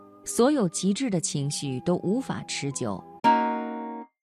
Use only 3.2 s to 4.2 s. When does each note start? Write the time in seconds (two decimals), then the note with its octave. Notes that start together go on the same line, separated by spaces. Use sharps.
3.24 A#3 C#4 D#4 F#4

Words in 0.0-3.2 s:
所有极致的情绪都无法持久，